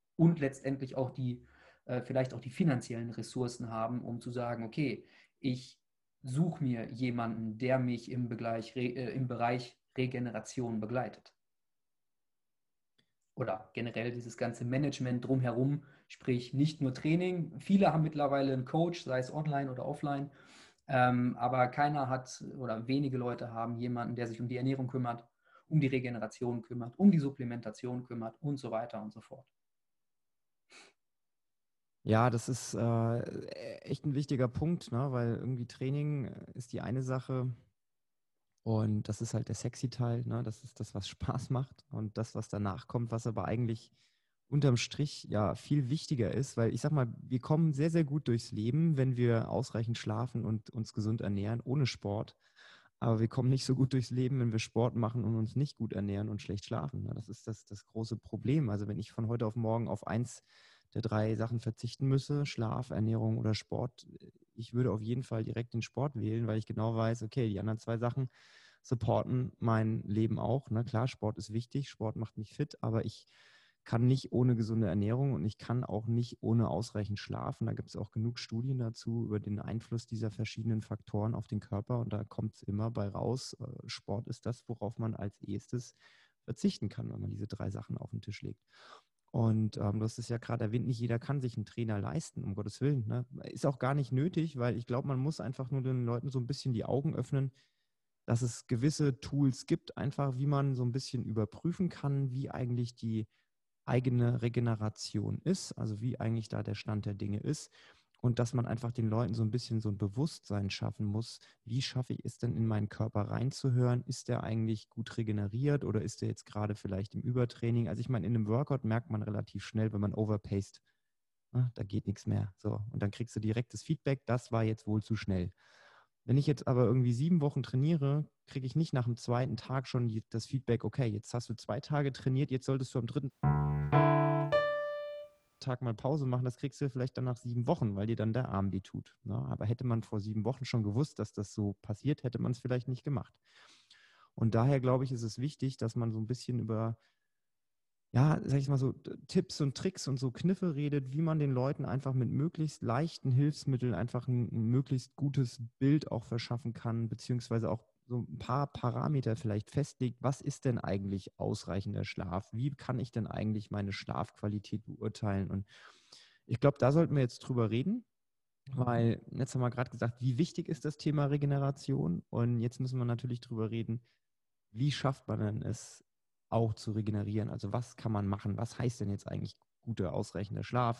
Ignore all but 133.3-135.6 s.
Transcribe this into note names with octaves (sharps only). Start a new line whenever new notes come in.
D2
D3 E4
D5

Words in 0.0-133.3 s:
Und letztendlich auch die, äh, vielleicht auch die finanziellen Ressourcen haben, um zu sagen, okay, ich suche mir jemanden, der mich im, Begleich, äh, im Bereich Regeneration begleitet oder generell dieses ganze Management drumherum, sprich nicht nur Training. Viele haben mittlerweile einen Coach, sei es online oder offline, ähm, aber keiner hat oder wenige Leute haben jemanden, der sich um die Ernährung kümmert, um die Regeneration kümmert, um die Supplementation kümmert und so weiter und so fort. Ja, das ist äh, echt ein wichtiger Punkt, ne? weil irgendwie Training ist die eine Sache, und das ist halt der sexy Teil, ne? das ist das, was Spaß macht. Und das, was danach kommt, was aber eigentlich unterm Strich ja viel wichtiger ist, weil ich sag mal, wir kommen sehr, sehr gut durchs Leben, wenn wir ausreichend schlafen und uns gesund ernähren, ohne Sport. Aber wir kommen nicht so gut durchs Leben, wenn wir Sport machen und uns nicht gut ernähren und schlecht schlafen. Ne? Das ist das, das große Problem. Also wenn ich von heute auf morgen auf eins der drei Sachen verzichten müsse, Schlaf, Ernährung oder Sport, ich würde auf jeden Fall direkt den Sport wählen, weil ich genau weiß, okay, die anderen zwei Sachen supporten mein Leben auch. Ne? Klar, Sport ist wichtig, Sport macht mich fit, aber ich kann nicht ohne gesunde Ernährung und ich kann auch nicht ohne ausreichend schlafen. Da gibt es auch genug Studien dazu über den Einfluss dieser verschiedenen Faktoren auf den Körper und da kommt es immer bei raus, äh, Sport ist das, worauf man als erstes verzichten kann, wenn man diese drei Sachen auf den Tisch legt. Und ähm, du hast es ja gerade erwähnt, nicht jeder kann sich einen Trainer leisten, um Gottes Willen. Ne? Ist auch gar nicht nötig, weil ich glaube, man muss einfach nur den Leuten so ein bisschen die Augen öffnen, dass es gewisse Tools gibt, einfach wie man so ein bisschen überprüfen kann, wie eigentlich die eigene Regeneration ist, also wie eigentlich da der Stand der Dinge ist und dass man einfach den Leuten so ein bisschen so ein Bewusstsein schaffen muss, wie schaffe ich es denn in meinen Körper reinzuhören? Ist der eigentlich gut regeneriert oder ist der jetzt gerade vielleicht im Übertraining? Also ich meine, in einem Workout merkt man relativ schnell, wenn man overpaced, ne, da geht nichts mehr. So, und dann kriegst du direkt das Feedback, das war jetzt wohl zu schnell. Wenn ich jetzt aber irgendwie sieben Wochen trainiere, kriege ich nicht nach dem zweiten Tag schon das Feedback, okay, jetzt hast du zwei Tage trainiert, jetzt solltest du am dritten